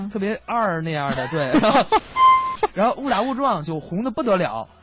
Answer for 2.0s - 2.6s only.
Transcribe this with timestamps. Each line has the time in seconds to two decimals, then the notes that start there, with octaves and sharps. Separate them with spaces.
2.16 C6